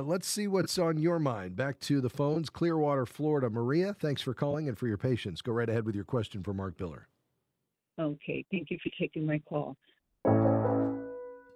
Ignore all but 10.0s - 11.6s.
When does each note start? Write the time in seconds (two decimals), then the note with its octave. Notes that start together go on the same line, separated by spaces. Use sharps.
10.25 A1 A2 A3 C#4 C#5
10.45 C#5
10.64 B4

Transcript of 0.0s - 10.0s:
let's see what's on your mind. Back to the phones, Clearwater, Florida. Maria, thanks for calling and for your patience. Go right ahead with your question for Mark Biller. Okay, thank you for taking my call.